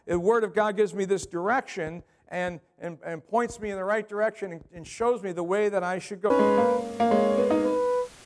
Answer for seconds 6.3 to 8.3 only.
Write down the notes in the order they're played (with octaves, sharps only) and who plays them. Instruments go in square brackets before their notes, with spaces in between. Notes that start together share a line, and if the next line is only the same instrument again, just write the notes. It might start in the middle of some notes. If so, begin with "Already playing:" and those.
Already playing: [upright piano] B3 C#4 D#4 [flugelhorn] B4
[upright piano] G#3
A#3
A#3
[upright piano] G#3 [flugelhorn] C#5
[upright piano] B3
D#4
[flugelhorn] B4